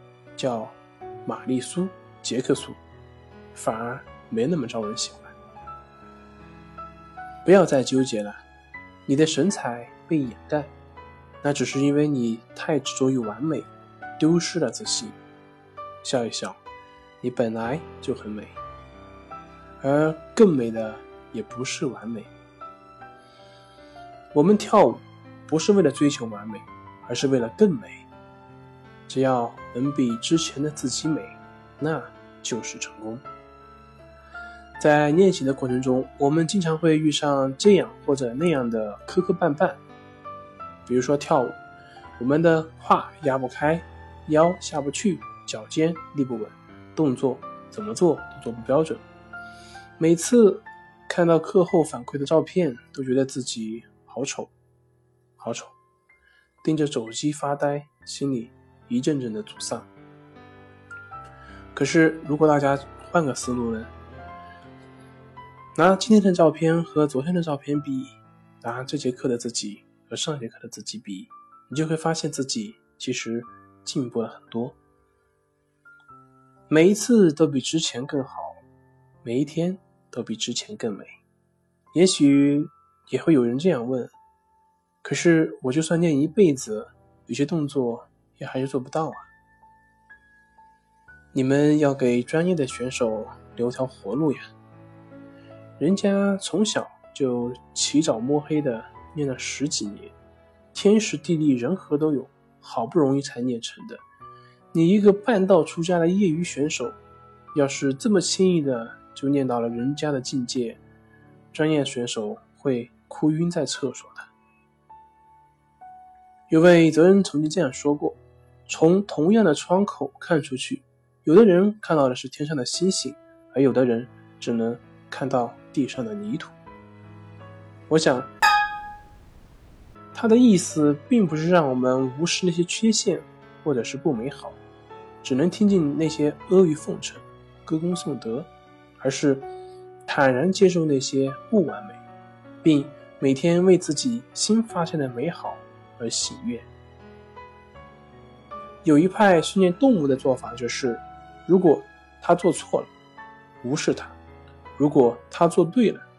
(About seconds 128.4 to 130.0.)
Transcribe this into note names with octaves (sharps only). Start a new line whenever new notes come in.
G#5 D#6 G6 G#6